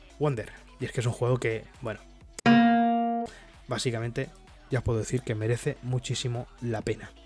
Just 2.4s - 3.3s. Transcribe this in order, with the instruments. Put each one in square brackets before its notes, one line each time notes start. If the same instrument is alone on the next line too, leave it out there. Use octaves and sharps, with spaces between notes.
[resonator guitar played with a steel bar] A#3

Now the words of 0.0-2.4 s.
Wonder. Y es que es un juego que, bueno,